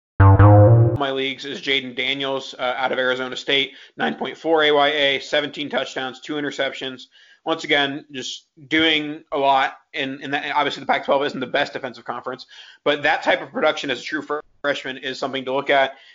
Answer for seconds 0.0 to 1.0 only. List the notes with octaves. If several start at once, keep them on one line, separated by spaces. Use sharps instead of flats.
G2
G2
G#2
A#2